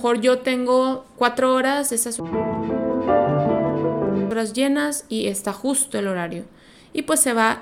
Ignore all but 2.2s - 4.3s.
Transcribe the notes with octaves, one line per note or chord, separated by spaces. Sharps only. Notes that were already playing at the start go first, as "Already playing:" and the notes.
Already playing: E3
A3 E4 A4
A3
C4 E4
B3
D4 G4 D5 F5
D3
A3 E4
B3
E4 B4
G3